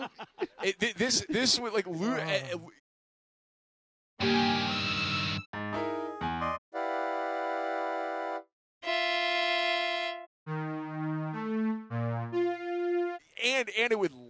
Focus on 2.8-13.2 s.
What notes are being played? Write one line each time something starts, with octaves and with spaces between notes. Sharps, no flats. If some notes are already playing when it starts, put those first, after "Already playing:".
G2 D#3 A#3 G4 G#5
E6
G#2
D#4 E4 G#4 A#4
E2 G#5
D5 D#5 C6
E4 G4 B4 D5 F5 F#5
F4 E5
D#3
A3
A#2
F4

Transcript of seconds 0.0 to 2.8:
It, this this would like lo- eh, eh,